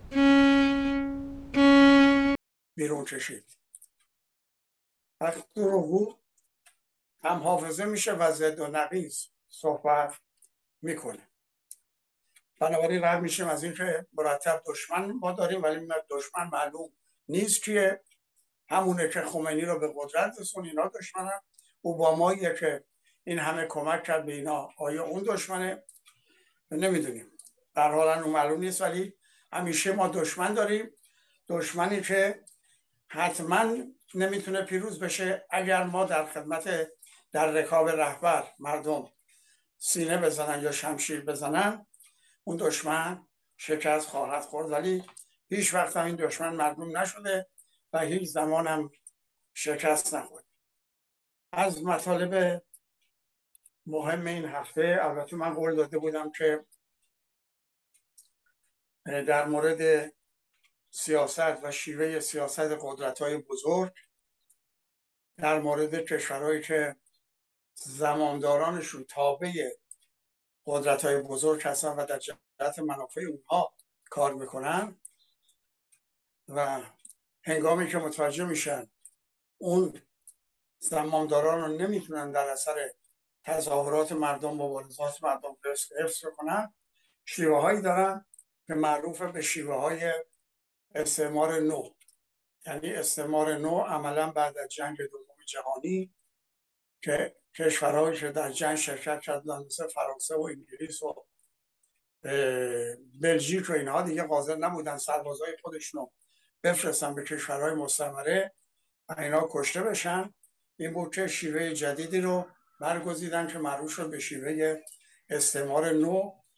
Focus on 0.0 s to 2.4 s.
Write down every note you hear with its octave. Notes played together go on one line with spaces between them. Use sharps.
C#4
C#4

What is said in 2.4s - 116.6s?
بیرون کشید؟ وقت دروغو هم حافظه میشه و زد و نقیز صحبت می‌کنه. بنابراین رد میشیم از اینکه مرتب دشمن ما داریم ولی دشمن معلوم نیست که همونه که خمینی رو به قدرت رسون اینا دشمنن. اوباماییه که این همه کمک کرد به اینا. آیا اون دشمنه؟ نمی‌دونیم. در حال اون معلوم نیست ولی همیشه ما دشمن داریم. دشمنی که حتما نمی‌تونه پیروز بشه اگر ما در خدمت در رکاب رهبر مردم سینه بزنن یا شمشیر بزنن. اون دشمن شکست خواهد خورد. ولی هیچ وقت این دشمن مردم نشده و هیچ زمان هم شکست نخورد. از مطالب مهم این هفته البته من قول داده بودم که در مورد سیاست و شیوه سیاست قدرت های بزرگ در مورد کشورهایی که زماندارانشون تابع قدرت های بزرگ هستن و در جهت منافع اونها کار می‌کنن و هنگامی که متوجه میشن اون زمانداران رو نمی‌تونن در اثر تظاهرات مردم مبارزات مردم حفظ کنن شیوه هایی دارن که معروف به شیوه های استعمار نو. یعنی استعمار نو عملا بعد از جنگ دوم جهانی که کشورهایی که در جنگ شرکت کردن مثل فرانسه و انگلیس و بلژیک و اینها دیگه قادر نبودن سربازای خودشونو بفرستن به کشورهای مستمره و اینا کشته بشن. این بود که شیوه جدیدی رو برگزیدن که معروف شد به شیوه استعمار نو